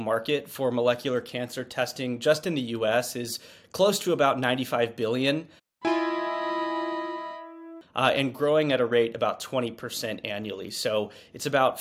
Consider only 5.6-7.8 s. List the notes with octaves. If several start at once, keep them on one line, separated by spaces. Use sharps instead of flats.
E4 F4 D#5 G#5 B5